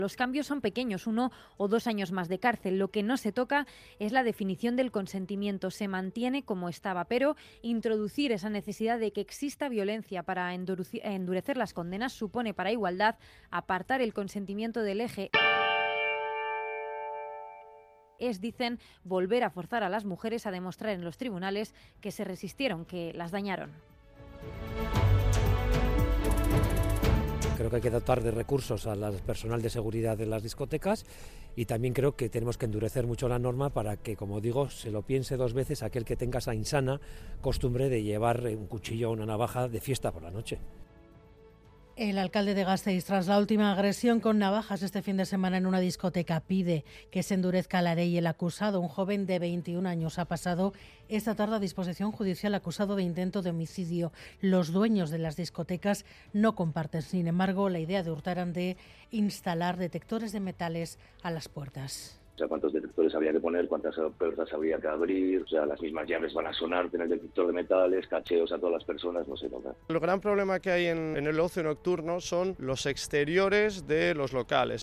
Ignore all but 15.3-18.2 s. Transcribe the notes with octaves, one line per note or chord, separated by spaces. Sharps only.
A4 D5 F5 G5